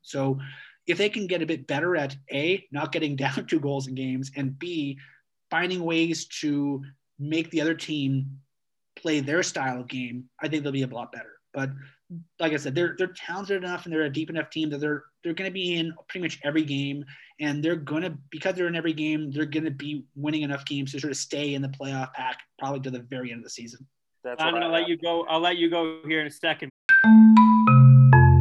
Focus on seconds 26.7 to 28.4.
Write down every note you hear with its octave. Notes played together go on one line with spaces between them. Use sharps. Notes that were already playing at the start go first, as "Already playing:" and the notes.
G6
A3
B5
C3
F2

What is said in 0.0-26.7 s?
So if they can get a bit better at A, not getting down two goals in games, and B, finding ways to make the other team play their style of game, I think they'll be a lot better. But like I said, they're they're talented enough and they're a deep enough team that they're they're going to be in pretty much every game, and they're going to because they're in every game, they're going to be winning enough games to sort of stay in the playoff pack probably to the very end of the season. That's I'm going to let you go. I'll let you go here in a second.